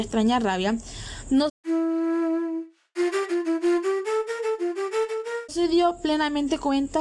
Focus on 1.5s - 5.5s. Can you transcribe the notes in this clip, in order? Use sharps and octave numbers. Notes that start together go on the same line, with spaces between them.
E4
F4
G4
F4
E4
F4
G4
A4
A#4
A4
F4
G4
A4
A4
A#4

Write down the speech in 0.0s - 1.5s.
extraña rabia, no